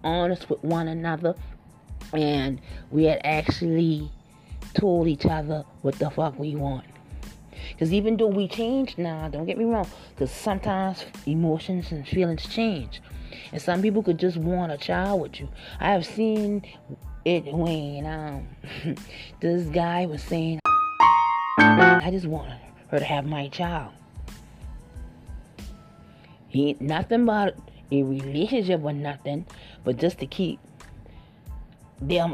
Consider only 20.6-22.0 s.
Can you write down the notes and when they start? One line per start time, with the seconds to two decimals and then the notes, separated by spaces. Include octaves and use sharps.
20.65 D#6
21.00 A#5 C6 C#6
21.58 A2 D4 G6 C#7
21.77 F3 F#4 F#6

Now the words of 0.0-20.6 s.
honest with one another, and we had actually told each other what the fuck we want. Because even though we change now, don't get me wrong, because sometimes emotions and feelings change. And some people could just want a child with you. I have seen it when um this guy was saying